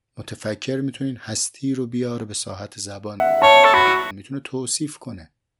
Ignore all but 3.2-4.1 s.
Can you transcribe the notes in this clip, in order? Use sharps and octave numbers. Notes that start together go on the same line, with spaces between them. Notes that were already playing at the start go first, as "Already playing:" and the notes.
Already playing: E5 F#5
C#5 A5
A4
F#4 B5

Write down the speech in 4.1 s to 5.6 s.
می‌تونه توصیف کنه.